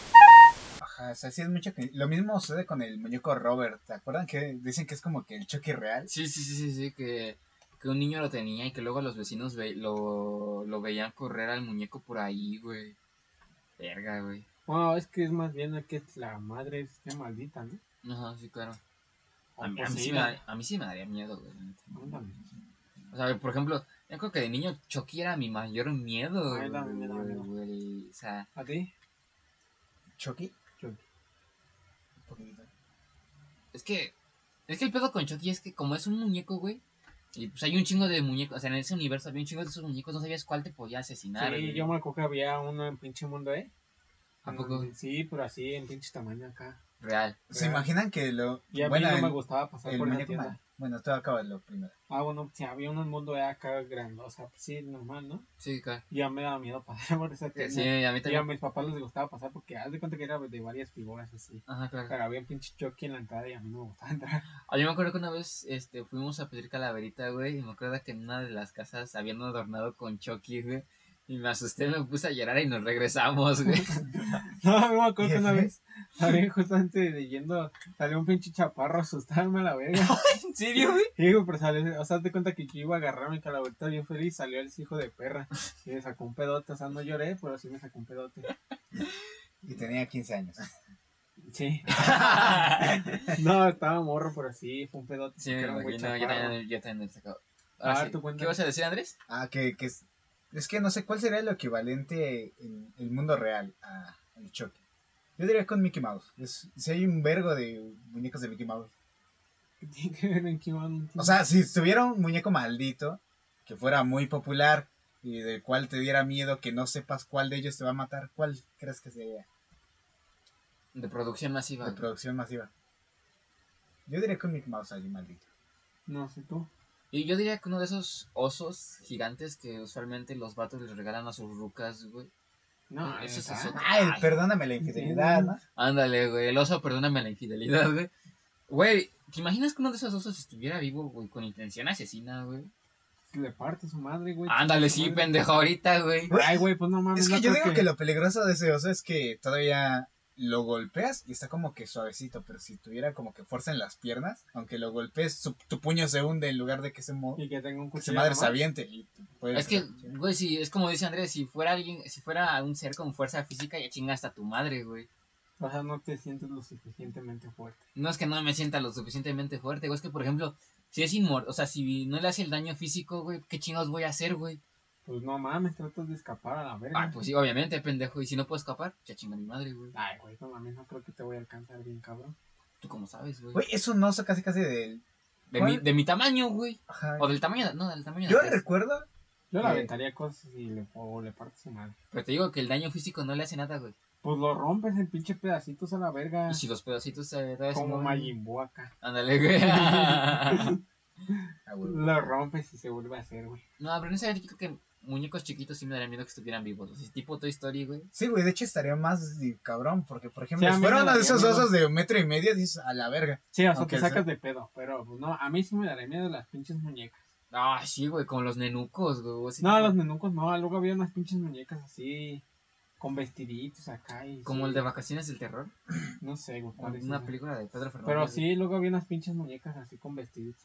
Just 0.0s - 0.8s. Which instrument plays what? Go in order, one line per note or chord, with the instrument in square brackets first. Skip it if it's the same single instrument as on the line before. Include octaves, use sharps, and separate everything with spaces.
[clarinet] A#5
G#5
A#5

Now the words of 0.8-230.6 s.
Ajá, o sea, sí es mucho que... Lo mismo sucede con el muñeco Robert, ¿te acuerdan que dicen que es como que el choque real? Sí, sí, sí, sí, sí, que, que un niño lo tenía y que luego los vecinos ve- lo, lo veían correr al muñeco por ahí, güey. Verga, güey. Bueno, es que es más bien que la madre esté maldita, ¿no? Ajá, sí, claro. O A mí, a mí sí, me, a mí sí me daría miedo, güey. O sea, por ejemplo, yo creo que de niño Chucky era mi mayor miedo, Ay, también me da güey, miedo. güey. O sea, ¿A ti? ¿Chucky? Chucky. Un poquito. es que... Es que el pedo con Chucky es que como es un muñeco, güey, Y pues hay un chingo de muñecos, o sea, en ese universo había un chingo de esos muñecos, no sabías cuál te podía asesinar. Sí, güey. yo me acuerdo que había uno en pinche mundo, ¿eh? ¿A poco? Mm, Sí, pero así en pinche tamaño acá. Real. ¿Se imaginan que lo... Y a bueno, mí no el- me gustaba pasar el por esa muñeco tienda. mal. Bueno, tú acabas lo primero. Ah, bueno, sí, había en mundo E acá grande, o sea, pues sí, normal, ¿no? Sí, claro. Ya me daba miedo pasar por esa tienda. Sí, a mí Y a también. mis papás les gustaba pasar porque haz de cuenta que era de varias figuras así. Ajá, claro. Pero había un pinche Chucky en la entrada y a mí no me gustaba entrar. Ah, yo me acuerdo que una vez este, fuimos a pedir calaverita, güey, y me acuerdo que en una de las casas habían adornado con Chucky, güey. Y me asusté, me puse a llorar y nos regresamos, güey. No, me acuerdo que una vez, había justamente leyendo, salió un pinche chaparro a asustarme a la verga. ¿En serio, güey? Y digo, pero salió, o sea, de cuenta que yo iba a agarrar mi calaverita bien feliz, salió el hijo de perra. Y me sacó un pedote, o sea, no lloré, pero sí me sacó un pedote. Y tenía 15 años. Sí. No, estaba morro, pero sí, fue un pedote. Sí, me imagino, yo también, yo también me. A Ahora sí, tú cuéntame. ¿Qué vas a decir, Andrés? Ah, que, que es, que no sé cuál sería lo equivalente en el mundo real a, al Chucky. Yo diría con Mickey Mouse. Es, si hay un vergo de muñecos de Mickey Mouse. ¿Qué tiene que ver en qué van? O sea, si tuviera un muñeco maldito que fuera muy popular y del cual te diera miedo que no sepas cuál de ellos te va a matar, ¿cuál crees que sería De producción masiva. de producción masiva? Yo diría con Mickey Mouse allí maldito. No sé tú. Y yo diría que uno de esos osos gigantes que usualmente los vatos les regalan a sus rucas, güey. No, Ese es eso. Ay, perdóname la infidelidad, ¿no? Ándale, güey, el oso, perdóname la infidelidad, güey. Güey, ¿te imaginas que uno de esos osos estuviera vivo, güey, con intención asesina, güey? Le parte su madre, güey. Ándale, sí, madre. pendejo, ahorita, güey. Ay, güey, pues no mames. Es que no yo creo digo que lo peligroso de ese oso es que todavía lo golpeas y está como que suavecito, pero si tuviera como que fuerza en las piernas, aunque lo golpees, su- tu puño se hunde en lugar de que se, Y que tenga un que cuchillo. se madre nomás. se aviente. Y te puedes- Es que, güey, si, es como dice Andrés, si fuera alguien, si fuera un ser con fuerza física, ya chinga hasta tu madre, güey. O sea, no te sientes lo suficientemente fuerte. No es que no me sienta lo suficientemente fuerte, güey, es que, por ejemplo, si es inmortal, o sea, si no le hace el daño físico, güey, ¿qué chingados voy a hacer, güey? Pues no mames, tratas de escapar a la verga. Ah, pues sí, obviamente, pendejo, y si no puedo escapar, ya chinga mi madre, güey. Ay, güey, no mames, no creo que te voy a alcanzar bien, cabrón. ¿Tú cómo sabes, güey? Güey, es un oso casi casi del... De ¿cuál? mi, de mi tamaño, güey. Ajá. O del tamaño, de- no, del tamaño de Yo Andrés. recuerdo... Yo le Eh. aventaría cosas y le, o le parto su madre. Pero te digo que el daño físico no le hace nada, güey. Pues lo rompes en pinche pedacitos a la verga. Y si los pedacitos se se Como Majin Buu acá. Ándale, güey. Ah, güey. Lo rompes y se vuelve a hacer, güey. no, pero no sé, yo creo que muñecos chiquitos sí me daría miedo que estuvieran vivos. O sea, tipo Toy Story, güey. Sí, güey, de hecho estaría más de cabrón, porque por ejemplo, Sí, si fuera uno de esos miedo. osos de un metro y medio, dices, a la verga. Sí, o sea, Aunque te sacas sea- de pedo. Pero, pues no, a mí sí me daría miedo las pinches muñecas. Ah, sí, güey, como los nenucos, güey. No, tipo- los nenucos no. Luego había unas pinches muñecas así. Con vestiditos acá y. Como sí. el de Vacaciones del Terror. No sé, güey. cuál es Una película de Pedro Fernández. Pero sí, luego había unas pinches muñecas así con vestiditos.